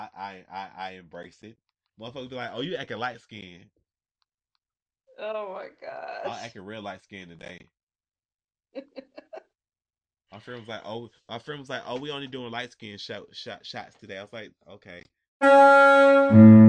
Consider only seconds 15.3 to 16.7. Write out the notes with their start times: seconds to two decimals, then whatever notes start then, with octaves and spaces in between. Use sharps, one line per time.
15.42 C#4
16.30 A2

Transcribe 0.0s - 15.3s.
I, I, I, I embrace it. Motherfuckers be like, "Oh, you acting light skin." Oh my gosh. I'm acting real light skin today. my friend was like, "Oh, my friend was like, oh, we only doing light skin shot, shot shots today." I was like, "Okay,